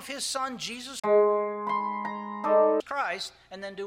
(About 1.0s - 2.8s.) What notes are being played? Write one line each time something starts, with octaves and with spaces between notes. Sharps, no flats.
G#3
B5 C6
A#5
D#4 A4 D5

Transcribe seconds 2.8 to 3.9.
Christ, and then do